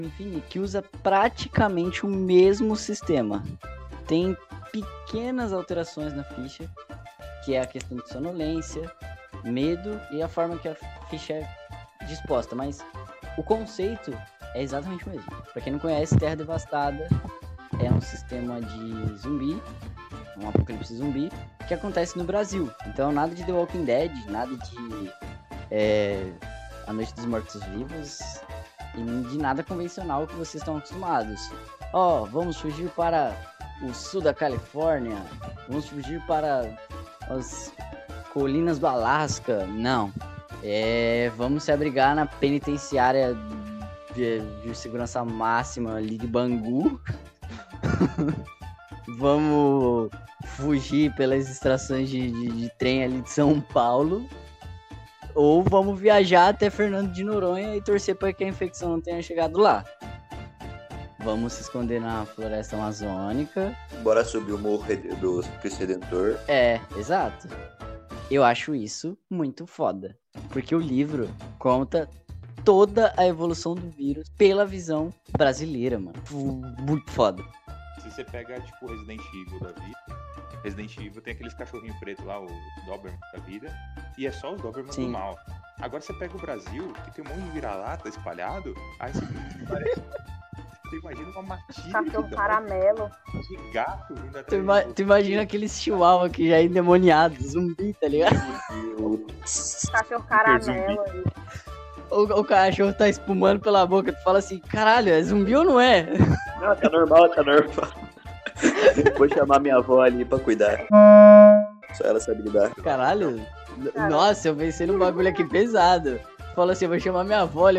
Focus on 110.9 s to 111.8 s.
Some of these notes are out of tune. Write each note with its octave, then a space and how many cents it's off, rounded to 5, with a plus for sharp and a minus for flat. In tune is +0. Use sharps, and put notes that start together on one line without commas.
G#3 +10